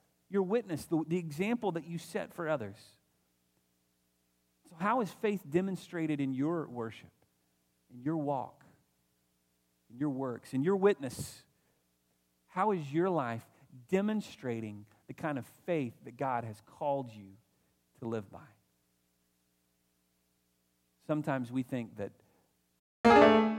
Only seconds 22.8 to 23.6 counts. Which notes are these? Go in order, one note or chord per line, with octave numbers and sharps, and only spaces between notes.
A#3
G#4
D4
A3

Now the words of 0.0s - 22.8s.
Your witness, the, the example that you set for others. So, how is faith demonstrated in your worship, in your walk, in your works, in your witness? How is your life demonstrating the kind of faith that God has called you to live by? Sometimes we think that